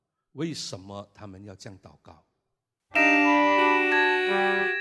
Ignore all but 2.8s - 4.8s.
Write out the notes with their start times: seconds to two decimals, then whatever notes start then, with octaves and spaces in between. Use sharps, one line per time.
2.95 D4 D#4 G4 F5 A#6 D7 E7
3.26 B5
3.58 F#4
3.92 A5 G#6 A#6
4.29 G3 G4